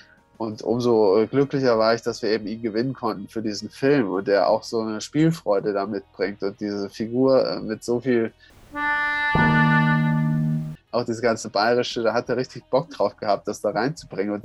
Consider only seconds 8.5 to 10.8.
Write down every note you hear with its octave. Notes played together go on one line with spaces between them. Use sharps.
D4
D#3 A#3